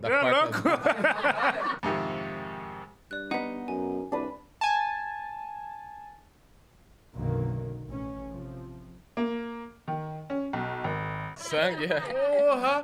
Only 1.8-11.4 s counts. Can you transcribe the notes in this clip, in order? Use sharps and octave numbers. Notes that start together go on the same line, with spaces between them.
F2 G#2 C3 D#3
G2 D5 F#6
B3 D#4 F#5
F#2 G#5
C2 D4 B4
G#5 A5
B1 F#2 D3 D#3 F#3 A#3
A1 C#4
C3 F3
A#3
D#3
C#4
B1
G#1